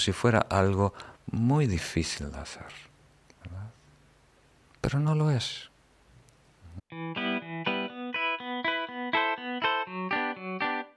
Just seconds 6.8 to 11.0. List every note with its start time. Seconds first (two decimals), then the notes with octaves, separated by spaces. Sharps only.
6.92 E3
7.16 G3 B3 E4 B4
7.42 E3
7.66 G3 B3 E4 B4
7.90 B3
8.14 E4 B4
8.40 B3
8.65 E4 B4
8.89 B3
9.13 E4 A4 C5
9.38 B3
9.62 E4 A4 C5
9.87 F#3
10.11 B3 D4 G4
10.36 F#3
10.61 B3 D4 G4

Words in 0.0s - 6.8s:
si fuera algo muy difícil de hacer, pero no lo es.